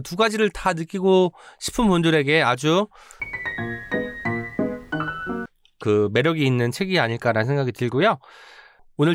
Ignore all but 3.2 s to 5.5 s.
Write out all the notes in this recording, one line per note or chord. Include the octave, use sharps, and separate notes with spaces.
C#7
B6
A#6
A#2 G#6
G#3 B3 A#6
A#2 B6
G#3 B3
D#3 F#6
E6
F#6
F#3 A#3